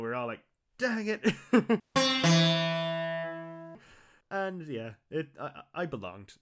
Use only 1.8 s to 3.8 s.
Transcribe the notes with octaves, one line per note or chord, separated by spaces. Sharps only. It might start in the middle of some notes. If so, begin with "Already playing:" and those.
C4
E3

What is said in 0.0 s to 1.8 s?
We were all like, dang it.